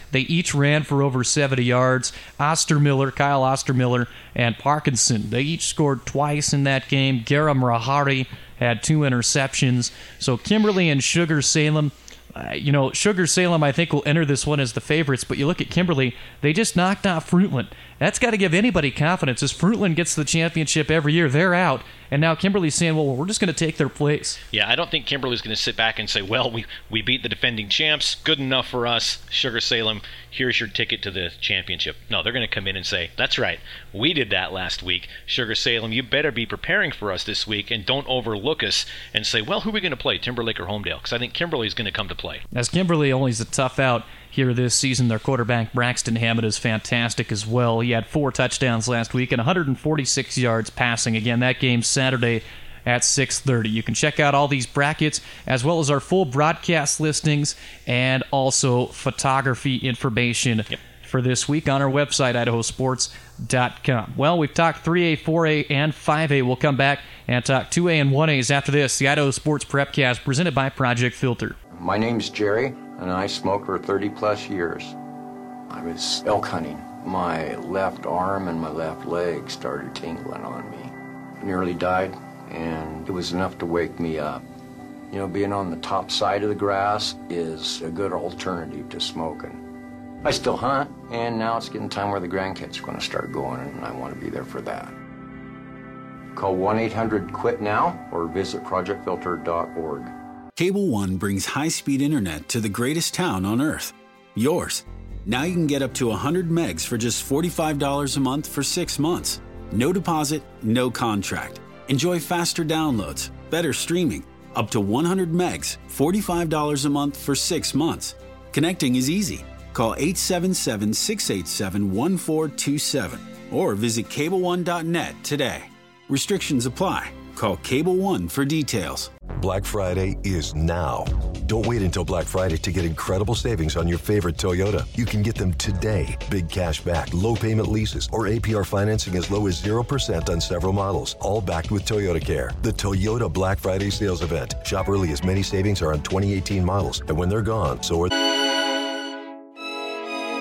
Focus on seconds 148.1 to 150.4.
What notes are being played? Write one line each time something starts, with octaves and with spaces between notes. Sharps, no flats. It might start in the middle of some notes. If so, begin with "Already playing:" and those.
Already playing: C#4 E4 G#4 F#6
A#3 C#4 E4 G#4 E6
D#6